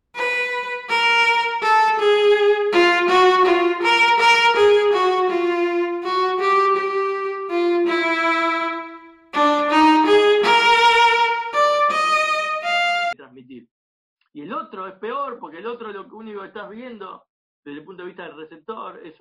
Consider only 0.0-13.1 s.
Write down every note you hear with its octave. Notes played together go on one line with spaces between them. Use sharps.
B4
A#4
A4
G#4
F4
F#4
F4
A#4
A#4
G#4
F#4
F4
F#4
G4
G4
F4
E4
D4
D#4
G#4
A#4
D5
D#5
F5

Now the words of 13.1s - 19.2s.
transmitir. Y el otro es peor, porque el otro lo único que estás viendo, desde el punto de vista del receptor, es